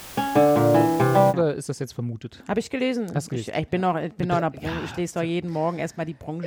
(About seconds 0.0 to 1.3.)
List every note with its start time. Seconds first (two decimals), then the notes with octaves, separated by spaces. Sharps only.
0.17 C#4
0.35 D3
0.56 A#2
0.74 E3
1.00 C3
1.15 G3